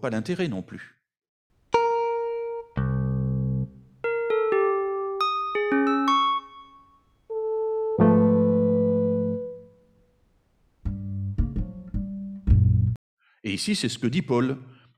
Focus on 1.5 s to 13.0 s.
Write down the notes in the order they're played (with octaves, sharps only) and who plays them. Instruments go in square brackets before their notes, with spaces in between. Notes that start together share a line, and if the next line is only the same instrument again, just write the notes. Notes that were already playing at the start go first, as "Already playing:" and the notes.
[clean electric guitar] A#4
C2
[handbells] A#4
A4
G4
D#6
G#4
C#4
E6
C#6
[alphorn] A4
[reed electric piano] G#2 F3 A3 [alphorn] B4
[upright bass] G2
C#3 A#3
F3 F#3
G3
A#1 F#2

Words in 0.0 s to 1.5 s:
pas l'intérêt non plus.